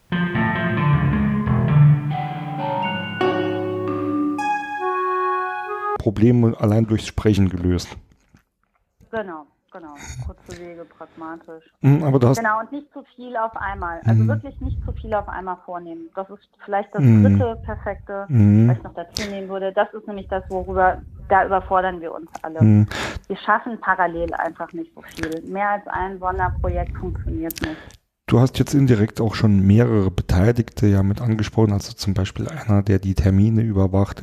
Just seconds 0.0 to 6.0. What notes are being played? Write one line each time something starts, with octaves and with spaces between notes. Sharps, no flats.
F3
A2
F3
D3
C#2
G#3
E1
D3
D3 E3 D4 F#5 G5
B2 G3 C#5 F#5 A5 A#5
G#2 F3 F#6 C#7 F7
D#4 F#4 C#5
D4
G#5
F#4
G#4